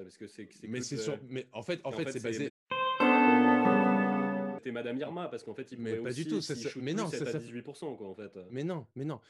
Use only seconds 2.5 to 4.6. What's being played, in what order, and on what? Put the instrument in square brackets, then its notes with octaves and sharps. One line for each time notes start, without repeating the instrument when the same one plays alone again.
[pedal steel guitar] C5
[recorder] B3 [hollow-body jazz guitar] C#4 D4 C5 [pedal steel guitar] A4
[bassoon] A#2
[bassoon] C#3 [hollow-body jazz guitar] G3